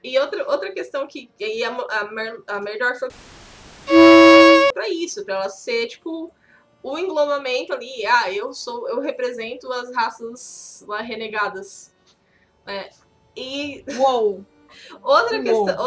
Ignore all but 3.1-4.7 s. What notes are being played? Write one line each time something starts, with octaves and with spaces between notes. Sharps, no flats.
E4 C#5